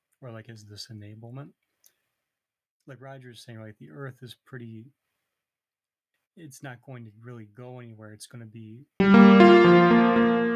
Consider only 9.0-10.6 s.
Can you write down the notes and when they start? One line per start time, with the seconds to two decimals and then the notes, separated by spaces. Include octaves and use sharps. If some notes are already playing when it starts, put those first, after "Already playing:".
Already playing: G3
9.14 A#3
9.40 F4
9.64 F3
9.91 A#3
10.16 A#3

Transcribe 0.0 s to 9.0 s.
or like as this enablement. Like Roger's saying, like the earth is pretty it's not going to really go anywhere. It's going to be